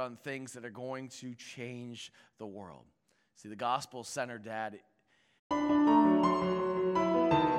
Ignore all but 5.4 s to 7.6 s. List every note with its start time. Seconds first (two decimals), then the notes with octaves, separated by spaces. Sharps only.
5.51 D4 B5
5.69 D4
5.87 A3 A#5
6.05 F#3
6.23 F#3 C6
6.41 F#3
6.59 F#3
6.77 F#3
6.95 E4 B5
7.14 B3
7.31 D#3 A5